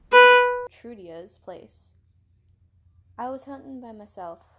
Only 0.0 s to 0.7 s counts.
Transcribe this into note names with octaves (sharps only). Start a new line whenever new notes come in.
B4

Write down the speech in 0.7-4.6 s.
Trudia's, place. I was hunting by myself,